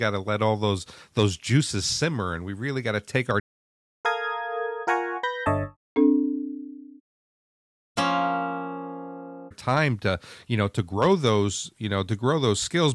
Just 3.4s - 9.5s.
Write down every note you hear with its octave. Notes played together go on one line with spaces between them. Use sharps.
A4 A#4 F5 A#5 D#6 G#6
F4 A#4 F#5 G#5 A#5 C#6
B4 B5 G6 A#6
G1 D3 C#5 D#5 E5 A5
C4 D4 A4
F3 A#3 C#4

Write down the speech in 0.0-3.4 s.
got to let all those those juices simmer and we really got to take our